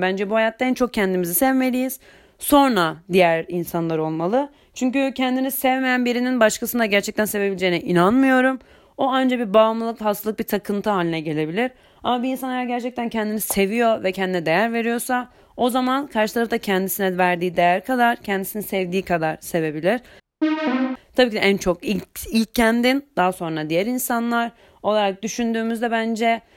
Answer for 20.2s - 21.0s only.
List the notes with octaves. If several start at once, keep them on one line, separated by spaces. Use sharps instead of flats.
D#4
D#4
B3
C4